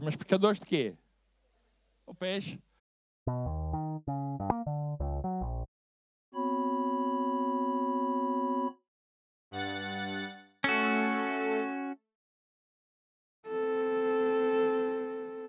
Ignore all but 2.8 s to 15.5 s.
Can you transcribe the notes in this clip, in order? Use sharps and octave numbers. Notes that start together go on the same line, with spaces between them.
B2
D#2
D#3
C#3
G2
A#3
D3
C#2
F#3
A#1
B3 C4 F#4 C#5 B5
G2 F#5 A6
A3 C#4 F#4 A4
C4 A4